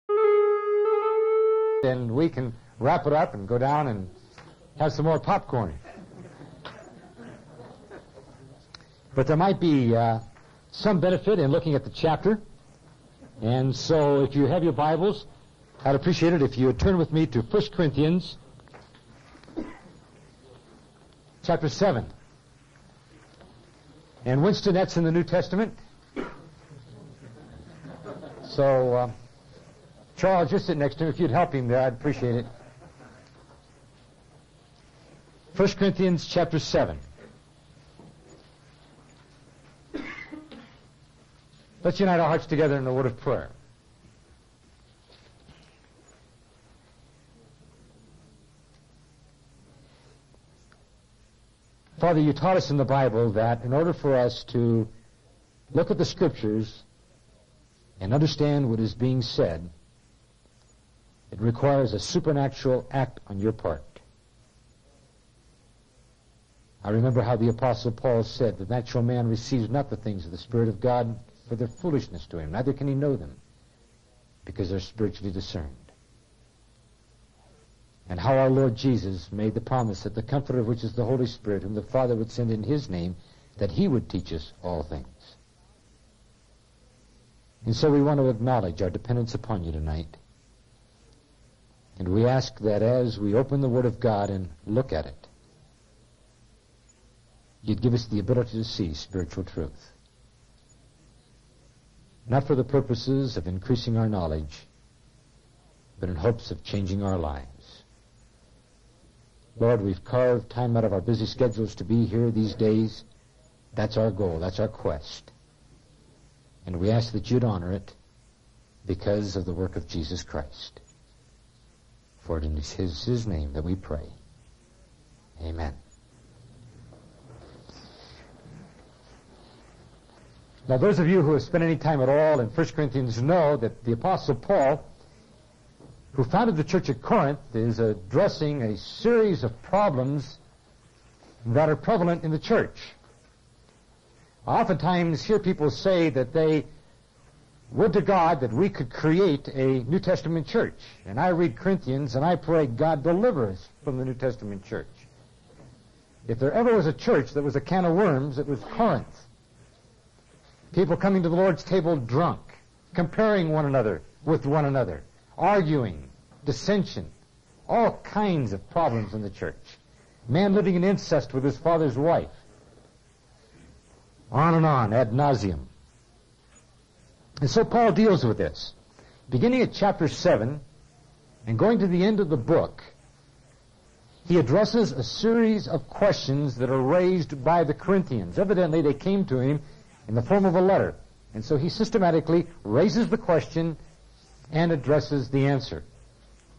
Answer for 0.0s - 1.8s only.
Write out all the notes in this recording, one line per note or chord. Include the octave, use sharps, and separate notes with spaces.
G#4
A4
G#4
A4
G#4
A4